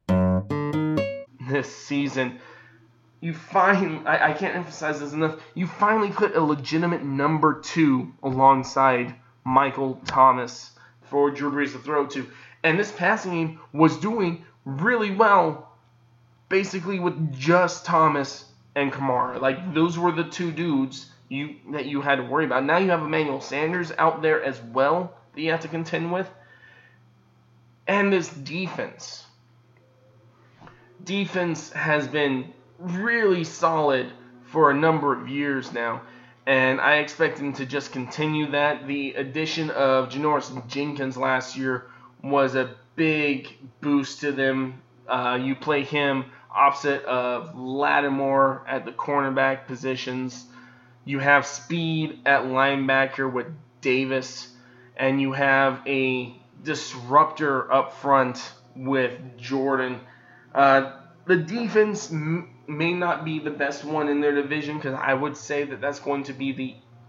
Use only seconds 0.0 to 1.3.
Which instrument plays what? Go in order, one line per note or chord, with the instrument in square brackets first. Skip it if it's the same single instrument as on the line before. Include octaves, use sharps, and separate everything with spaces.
[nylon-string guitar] F#2
D3
D#3
C#5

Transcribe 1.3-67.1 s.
this season. You find I, I can't emphasize this enough. You finally put a legitimate number two alongside Michael Thomas for Drew Brees to throw to. And this passing game was doing really well, basically with just Thomas and Kamara. Like those were the two dudes you that you had to worry about. Now you have Emmanuel Sanders out there as well that you have to contend with and this defense. Defense has been really solid for a number of years now, and I expect them to just continue that. The addition of Janoris Jenkins last year was a big boost to them. Uh, you play him opposite of Lattimore at the cornerback positions. You have speed at linebacker with Davis, and you have a disruptor up front with Jordan. Uh, the defense m- may not be the best one in their division because I would say that that's going to be the